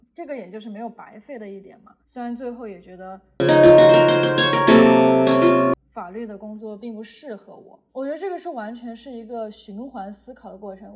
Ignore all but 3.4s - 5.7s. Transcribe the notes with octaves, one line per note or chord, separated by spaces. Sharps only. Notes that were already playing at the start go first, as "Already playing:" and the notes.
Already playing: C#3 F3 C#4
D#4
F4
F#4
A#4 C5
C5
C5
C#5
A#4
C3 F#3 A#3 A4
C#4
F4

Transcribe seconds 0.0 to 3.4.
这个也就是没有白费的一点嘛。虽然最后也觉得。